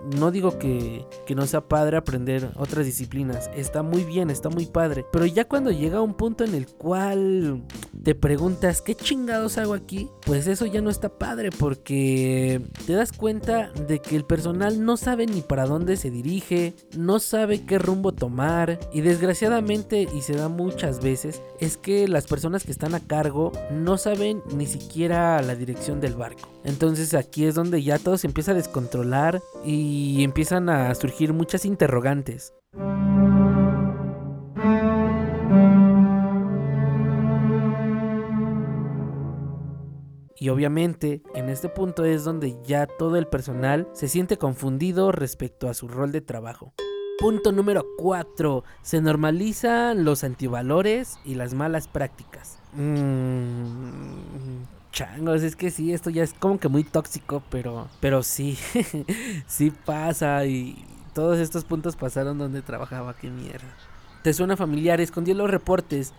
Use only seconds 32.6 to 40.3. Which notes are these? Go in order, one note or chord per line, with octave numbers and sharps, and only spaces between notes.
E2 C#3 G3
E2 C#3 A3
A3
G3
G3
E2 C#3 A3
E2 C#3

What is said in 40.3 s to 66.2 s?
Y obviamente en este punto es donde ya todo el personal se siente confundido respecto a su rol de trabajo. Punto número 4. Se normalizan los antivalores y las malas prácticas. Mmm, changos, es que sí, esto ya es como que muy tóxico, pero, pero sí, sí pasa y todos estos puntos pasaron donde trabajaba, qué mierda. Te suena familiar, escondió los reportes.